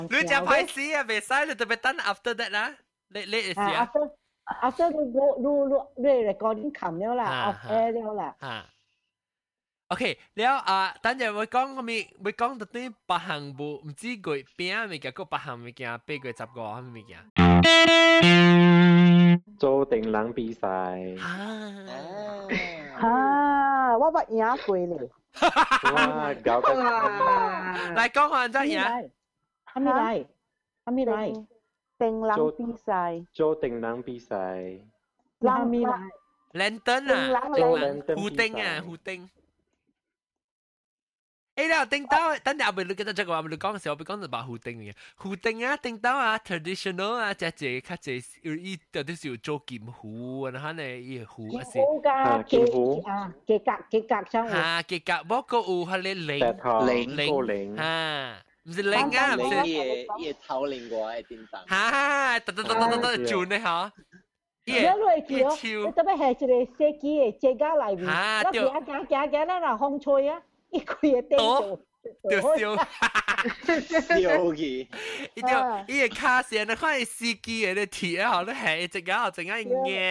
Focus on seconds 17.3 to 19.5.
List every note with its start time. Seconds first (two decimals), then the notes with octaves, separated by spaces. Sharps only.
17.38 F2
17.64 E4
17.87 E4
18.23 F3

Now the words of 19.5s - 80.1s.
做定人比賽。啊！啊！我捌贏過咧。哇，搞得嚟讲下真赢。系咪嚟？系咪嚟？定冷比赛。做定冷比赛。系咪嚟？Lantern 啊，定冷，胡丁啊，胡丁。诶啦，叮当，等下我哋记得即系话，我哋讲嘅时候，我哋讲到把胡丁嘅，胡丁啊，叮当啊，traditional 啊，即系较即系依到啲时候做剑胡，然后呢依胡啊先，剑胡啊，几格几格张啊，几格，不过有系你零零零零啊，唔是零啊，唔是也也头零过嘅叮当，哈，得得得得得转呢吓。耶！你特别系一个设计嘅，这个内面，我行行行行，咱若风吹啊！一开嘅灯就烧，烧去，一条伊个卡线，你看伊司机嘅咧铁啊，你系一间后一间硬